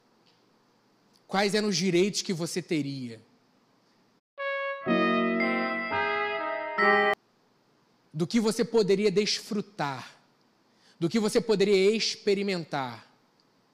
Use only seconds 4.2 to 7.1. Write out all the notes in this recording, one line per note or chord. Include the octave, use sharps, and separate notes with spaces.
C#5
F#3 A#3 E4 D#5 E5
C4 C7
G#4 A#5 G6
D#4
G#3 G4 E6 A#6 B6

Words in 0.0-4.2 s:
quais eram os direitos que você teria,